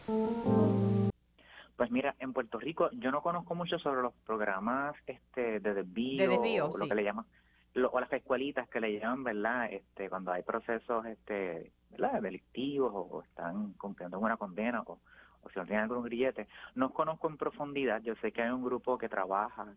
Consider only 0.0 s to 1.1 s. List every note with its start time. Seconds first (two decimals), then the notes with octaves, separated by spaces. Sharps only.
0.08 A3
0.27 A#3
0.46 A2 G3 A3 C4
0.59 D#4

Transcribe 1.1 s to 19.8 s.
Pues mira, en Puerto Rico yo no conozco mucho sobre los programas este de desvío, o lo que le llaman o las escuelitas que le llaman, ¿verdad? Este cuando hay procesos este, ¿verdad? delictivos o, están cumpliendo una condena o, o se tienen algún grillete. No conozco en profundidad, yo sé que hay un grupo que trabaja,